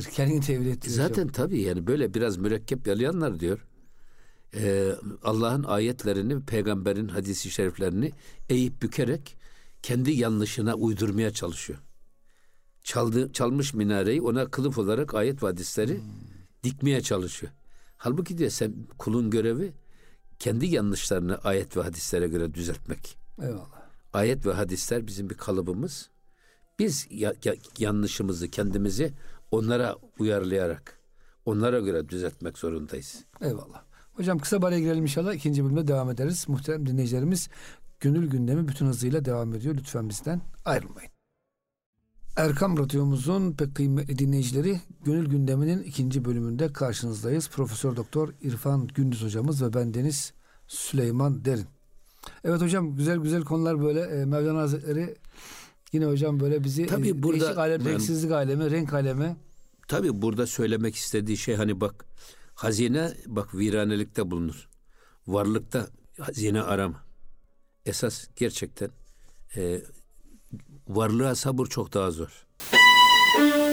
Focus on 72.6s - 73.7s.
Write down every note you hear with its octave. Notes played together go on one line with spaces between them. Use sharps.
B5
D4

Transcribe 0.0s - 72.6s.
Kendini tevil et. Zaten tabi yani böyle biraz mürekkep yalayanlar diyor. Ee, Allah'ın ayetlerini, peygamberin hadisi şeriflerini eğip bükerek kendi yanlışına uydurmaya çalışıyor. Çaldı, çalmış minareyi ona kılıf olarak ayet ve hadisleri hmm. dikmeye çalışıyor. Halbuki diyor sen kulun görevi kendi yanlışlarını ayet ve hadislere göre düzeltmek. Eyvallah. Ayet ve hadisler bizim bir kalıbımız. Biz ya, ya, yanlışımızı kendimizi onlara uyarlayarak onlara göre düzeltmek zorundayız. Eyvallah. Hocam kısa bir girelim inşallah. ikinci bölümde devam ederiz. Muhterem dinleyicilerimiz Gönül gündemi bütün hızıyla devam ediyor. Lütfen bizden ayrılmayın. Erkam Radyomuzun pek kıymetli dinleyicileri Gönül Gündemi'nin ikinci bölümünde karşınızdayız. Profesör Doktor İrfan Gündüz hocamız ve ben Deniz Süleyman Derin. Evet hocam güzel güzel konular böyle e, Mevlana Hazretleri yine hocam böyle bizi tabii e, burada, değişik alem, renksizlik alemi, renk alemi. Tabii burada söylemek istediği şey hani bak hazine bak viranelikte bulunur. Varlıkta hazine arama esas gerçekten e, varlığa sabır çok daha zor.